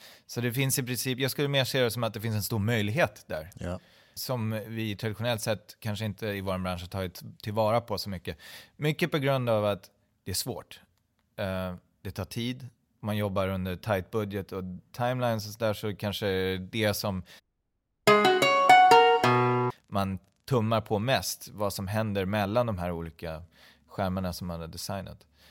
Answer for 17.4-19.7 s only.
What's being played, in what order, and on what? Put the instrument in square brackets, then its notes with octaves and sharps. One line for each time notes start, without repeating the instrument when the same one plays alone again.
[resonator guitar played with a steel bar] G#3
F#4
C#5
F#5
A#4
B2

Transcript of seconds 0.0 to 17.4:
Så det finns i princip, jag skulle mer se det som att det finns en stor möjlighet där. Ja som vi traditionellt sett kanske inte i vår bransch har tagit tillvara på så mycket. Mycket på grund av att det är svårt. Uh, det tar tid, man jobbar under tight budget och timelines och där så kanske det som